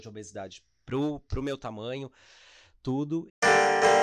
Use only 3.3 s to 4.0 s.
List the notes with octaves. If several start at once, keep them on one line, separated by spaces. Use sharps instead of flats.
D3 G3 A#3 D4
D3 G3 A#3